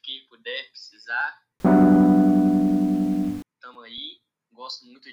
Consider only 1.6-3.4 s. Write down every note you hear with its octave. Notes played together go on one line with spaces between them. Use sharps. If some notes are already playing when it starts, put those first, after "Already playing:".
F#3 G3 B3 D4 E5 F#5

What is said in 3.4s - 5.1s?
estamos aí. Gosto muito